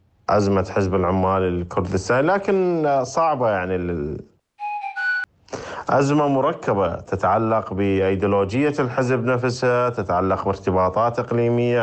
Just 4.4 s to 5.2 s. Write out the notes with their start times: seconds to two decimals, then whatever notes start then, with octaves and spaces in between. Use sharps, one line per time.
4.60 G#5
4.81 G5
4.96 F#6